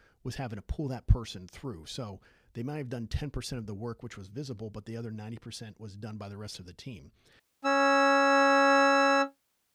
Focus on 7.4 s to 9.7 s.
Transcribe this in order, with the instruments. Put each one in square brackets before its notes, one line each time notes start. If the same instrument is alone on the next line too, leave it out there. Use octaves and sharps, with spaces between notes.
[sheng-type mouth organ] C#4 E6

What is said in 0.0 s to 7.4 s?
was having to pull that person through. So they might have done 10% of the work, which was visible, but the other 90% was done by the rest of the team.